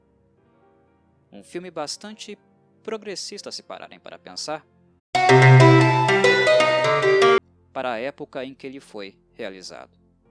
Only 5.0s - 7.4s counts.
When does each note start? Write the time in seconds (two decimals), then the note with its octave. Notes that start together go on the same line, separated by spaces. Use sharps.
5.15 F#4
5.29 C3
5.42 C3
5.60 E4
5.81 A5
6.08 G3
6.24 B4
6.47 D#5
6.60 D#4
6.84 D3
7.03 G4
7.22 A#3